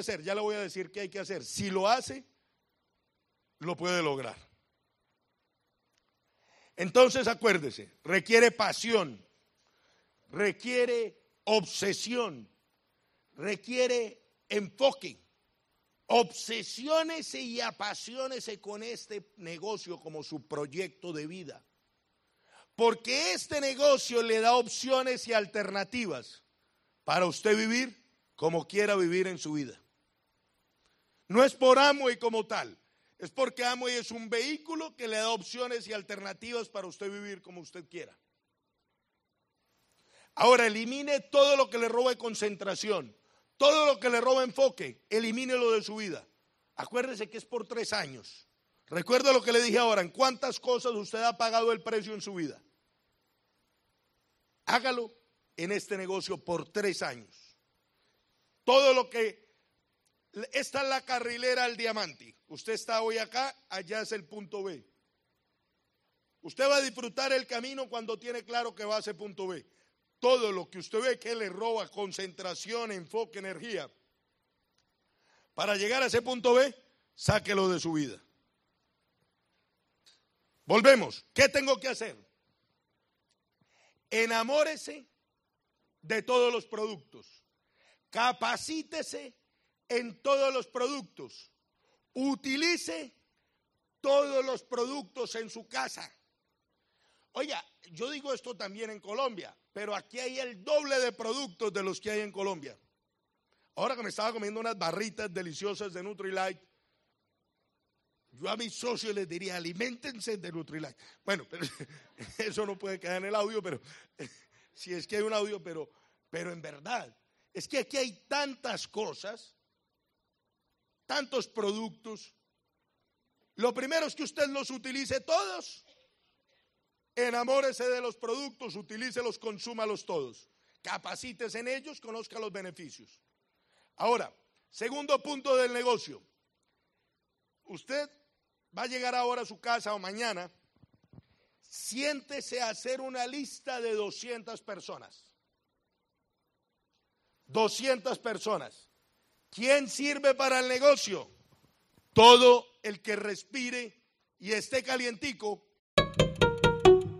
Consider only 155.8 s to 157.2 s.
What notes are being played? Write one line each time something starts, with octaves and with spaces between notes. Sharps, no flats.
C#5
C5
A#4
A#4
F#4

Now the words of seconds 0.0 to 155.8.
hacer? Ya le voy a decir qué hay que hacer. Si lo hace, lo puede lograr. Entonces, acuérdese, requiere pasión, requiere obsesión, requiere enfoque. Obsesiónese y apasionese con este negocio como su proyecto de vida. Porque este negocio le da opciones y alternativas para usted vivir como quiera vivir en su vida. No es por amo y como tal, es porque Amway es un vehículo que le da opciones y alternativas para usted vivir como usted quiera. Ahora elimine todo lo que le robe concentración. Todo lo que le roba enfoque, elimínelo de su vida. Acuérdese que es por tres años. Recuerda lo que le dije ahora, en cuántas cosas usted ha pagado el precio en su vida. Hágalo en este negocio por tres años. Todo lo que... Esta es la carrilera al diamante. Usted está hoy acá, allá es el punto B. Usted va a disfrutar el camino cuando tiene claro que va a ese punto B todo lo que usted ve que le roba concentración, enfoque, energía, para llegar a ese punto B, sáquelo de su vida. Volvemos. ¿Qué tengo que hacer? Enamórese de todos los productos. Capacítese en todos los productos. Utilice todos los productos en su casa. Oiga, yo digo esto también en Colombia pero aquí hay el doble de productos de los que hay en Colombia. Ahora que me estaba comiendo unas barritas deliciosas de Nutrilite, Yo a mis socios les diría, alimentense de Nutrilite. Bueno, pero eso no puede quedar en el audio, pero si es que hay un audio, pero, pero en verdad, es que aquí hay tantas cosas, tantos productos. Lo primero es que usted los utilice todos. Enamórese de los productos, utilícelos, consúmalos todos. Capacítese en ellos, conozca los beneficios. Ahora, segundo punto del negocio. Usted va a llegar ahora a su casa o mañana, siéntese a hacer una lista de 200 personas. 200 personas. ¿Quién sirve para el negocio? Todo el que respire y esté calientico